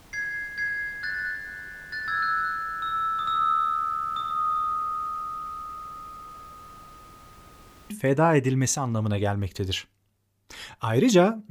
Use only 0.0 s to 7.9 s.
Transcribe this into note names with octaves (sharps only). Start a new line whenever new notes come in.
G#6 C7
G#6 C7
F#6 A6
F#6 A6
E6 G#6
F#6
E6
D#6
E6
D#6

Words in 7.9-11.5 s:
feda edilmesi anlamına gelmektedir. Ayrıca